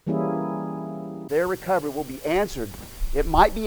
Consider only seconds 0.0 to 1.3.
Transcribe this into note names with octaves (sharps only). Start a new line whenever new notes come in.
E3 G3 A#3 C#4 E4 G#4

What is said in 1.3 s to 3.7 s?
their recovery will be answered. It might be